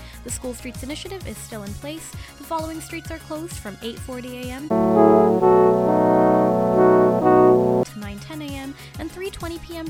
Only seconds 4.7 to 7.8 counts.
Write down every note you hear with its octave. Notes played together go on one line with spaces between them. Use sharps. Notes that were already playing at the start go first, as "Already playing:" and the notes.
Already playing: A2 F#3 A3
E4 G#4
B2 F#3 A3 F#4 A4
D#4 F#4
D#4 F#4
B2 F#3 A3 D#4 F#4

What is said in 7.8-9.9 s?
to 9:10 a.m. and 3:20 p.m.